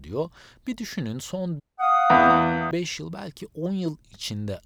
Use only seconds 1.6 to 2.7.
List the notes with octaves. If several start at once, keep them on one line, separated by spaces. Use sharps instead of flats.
F5 F#5 D#6
E2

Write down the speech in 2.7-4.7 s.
5 yıl belki 10 yıl içinde